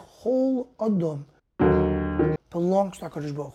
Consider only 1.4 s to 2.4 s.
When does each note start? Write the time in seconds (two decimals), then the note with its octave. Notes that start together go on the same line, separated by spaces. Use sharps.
1.59 D#2 D3 F#3
2.19 D#3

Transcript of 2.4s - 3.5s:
belongs to HaKadosh Baruch